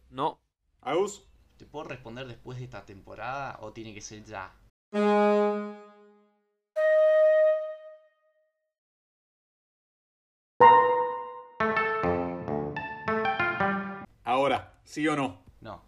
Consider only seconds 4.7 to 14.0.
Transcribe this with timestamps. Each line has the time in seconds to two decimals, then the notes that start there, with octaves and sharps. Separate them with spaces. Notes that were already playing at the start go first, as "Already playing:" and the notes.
4.93 G#3
6.76 D#5
10.61 B4 A#5 C6
11.60 A3
11.77 A4
12.03 F2
12.48 D2
12.77 A5
13.08 A3
13.25 G5
13.40 F4
13.60 G3